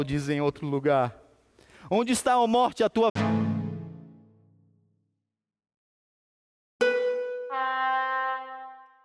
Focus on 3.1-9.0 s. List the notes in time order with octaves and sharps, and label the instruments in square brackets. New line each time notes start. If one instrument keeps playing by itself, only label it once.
[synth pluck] G#2 C#3 E3 G#3 A3
[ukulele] B4
[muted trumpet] C4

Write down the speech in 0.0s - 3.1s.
diz em outro lugar: Onde está, a morte, a tua